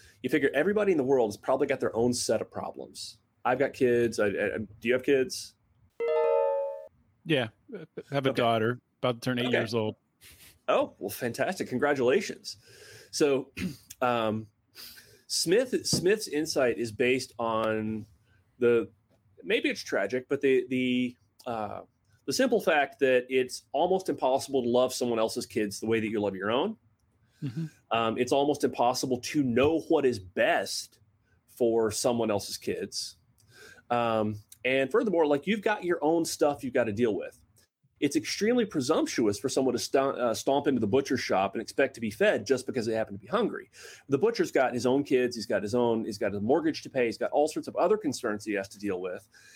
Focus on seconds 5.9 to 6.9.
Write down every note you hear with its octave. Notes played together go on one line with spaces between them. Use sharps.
A#4
D#5
A5
C#5